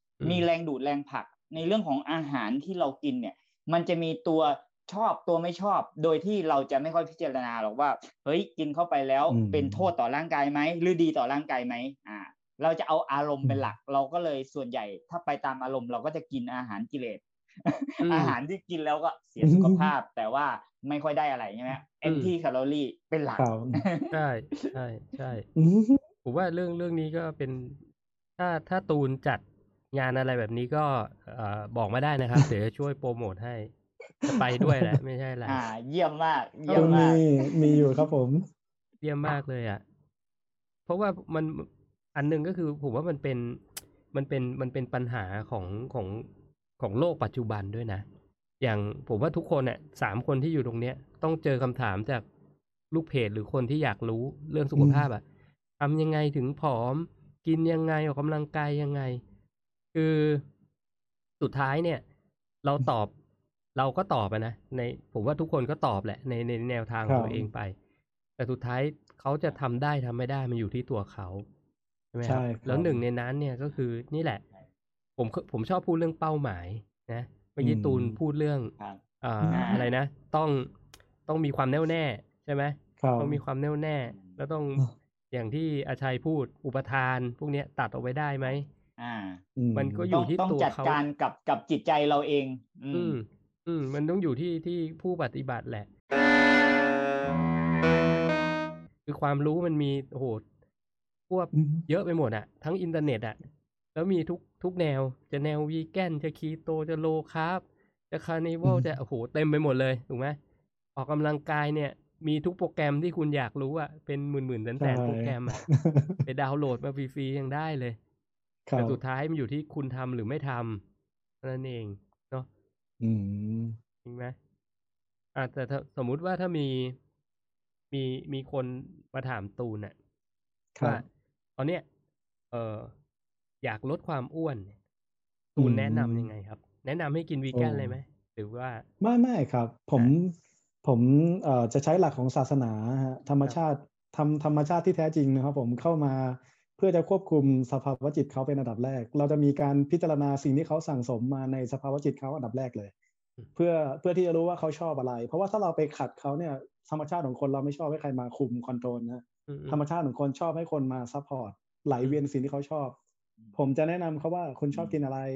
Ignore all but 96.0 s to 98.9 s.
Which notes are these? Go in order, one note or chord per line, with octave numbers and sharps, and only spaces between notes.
C#3 B3 D4
E2
E3
D#4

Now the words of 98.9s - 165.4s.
คือความรู้มันมีโอ้โหพวกอืมเยอะไปหมดอะทั้งอินเทอร์เน็ตอะแล้วมีทุกทุกแนว จะแนววีแกนจะคีโตจะ low carb จะคาร์นิวัลอืมจะโอ้โหเต็มไปหมดเลยถูกไหมออกกำลังกายเนี่ยมีทุกโปรแกรมที่คุณอยากรู้อะเป็นหมื่นหมื่นแสนแสนโปรแกรมอะไปดาวน์โหลดมาฟรีๆยังได้เลยครัแต่บสุดท้ายมันอยู่ที่คุณทำหรือไม่ทำเท่านั้นเองเนาะอืมจริงไหมอ่าแต่ถ้าสมมุติว่าถ้ามีมีมีคนมาถามตูนน่ะครับว่าตอนเนี้ยเอออยากลดความอ้วนเนี่ยตูนอืมแนะนำยังไงครับ แนะนำให้กินวีแกนโอ้เลยไหมหรือว่าไม่ไม่ครับ ผมผมเอ่อจะใช้หลักของศาสนาฮะธรรมชาติทำธรรมชาติที่แท้จริงนะครับผมเข้ามาเพื่อจะควบคุมสภาวะจิตเขาเป็นอันดับแรก เราจะมีการพิจารณาสิ่งที่เขาสั่งสมมาในสภาวะจิตเขาอันดับแรกเลยอืมเพื่อเพื่อที่จะรู้ว่าเขาชอบอะไร เพราะว่าถ้าเราไปขัดเขาเนี่ย ธรรมชาติของคนเราไม่ชอบให้ใครมาคุม control นะอืมอืมธรรมชาติของคนชอบให้คนมา support ไหลเวียนสิ่งที่เขาชอบผมจะแนะนำเขาว่าคุณชอบกินอะไร